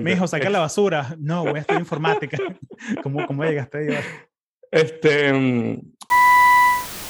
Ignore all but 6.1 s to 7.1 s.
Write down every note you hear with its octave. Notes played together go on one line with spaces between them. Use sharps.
B5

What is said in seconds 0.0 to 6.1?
Mi hijo, saca la basura. No, voy a estudiar informática. ¿Cómo, cómo llegaste ahí? Este, mm,